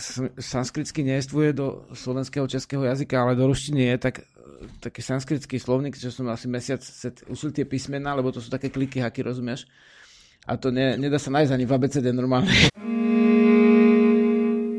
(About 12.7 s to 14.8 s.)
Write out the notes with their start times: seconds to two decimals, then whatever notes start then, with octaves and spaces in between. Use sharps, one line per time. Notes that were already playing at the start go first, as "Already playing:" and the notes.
12.80 G#3 A#3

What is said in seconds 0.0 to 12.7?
sanskritsky nejestvuje do slovenského českého jazyka, ale do ruštiny je tak, taký sanskritský slovník, že som asi mesiac usil tie písmená, lebo to sú také kliky, aký rozumieš. A to ne, nedá sa nájsť ani v ABCD normálne.